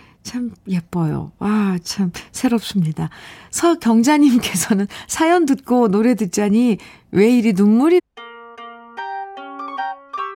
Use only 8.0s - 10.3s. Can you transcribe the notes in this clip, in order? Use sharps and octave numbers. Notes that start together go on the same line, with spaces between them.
A#3
A#3
G4 G5 A#5
C#4
D6
C#6
C#4 G5 A#5
D6
G4 C#6 E6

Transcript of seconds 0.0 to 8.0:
참 예뻐요. 와, 참 새롭습니다. 서경자님께서는 사연 듣고 노래 듣자니 왜 이리 눈물이